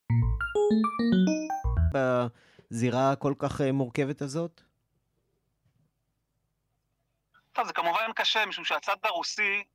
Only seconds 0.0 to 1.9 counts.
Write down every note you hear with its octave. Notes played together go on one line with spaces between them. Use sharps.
A#2
A1
F6
G#4
A3
D6
A#3
F#3
D#4
G5
A#1
E2